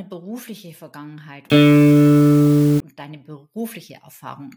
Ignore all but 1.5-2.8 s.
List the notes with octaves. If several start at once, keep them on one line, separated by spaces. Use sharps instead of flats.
D3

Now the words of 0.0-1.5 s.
berufliche Vergangenheit